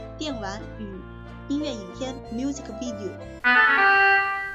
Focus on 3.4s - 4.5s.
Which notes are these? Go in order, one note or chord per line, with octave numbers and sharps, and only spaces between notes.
B3
A4
C#4
G4